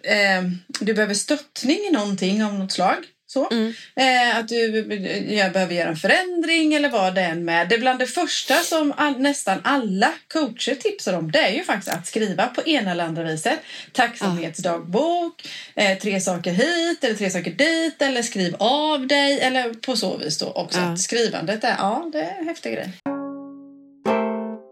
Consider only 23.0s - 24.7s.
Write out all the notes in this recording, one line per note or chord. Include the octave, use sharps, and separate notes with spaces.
C#4
A3 G4 A4 A#4 C5 E5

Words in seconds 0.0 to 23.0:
eh, du behöver stöttning i någonting av något slag. Så. Mm. Eh, att du jag behöver göra en förändring eller vad det än med. Det är bland det första som all, nästan alla coacher tipsar om. Det är ju faktiskt att skriva på ena eller andra viset. Tacksamhetsdagbok, eh, tre saker hit eller tre saker dit eller skriv av dig eller på så vis då också. Ja. Att skrivandet är, ja det är en häftig grej.